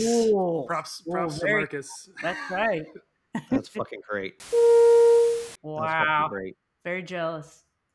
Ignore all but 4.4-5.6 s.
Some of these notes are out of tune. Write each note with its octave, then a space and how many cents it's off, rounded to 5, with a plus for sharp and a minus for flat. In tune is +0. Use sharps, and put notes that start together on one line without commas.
A#4 +5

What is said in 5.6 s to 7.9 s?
Wow. Fucking great. Very jealous.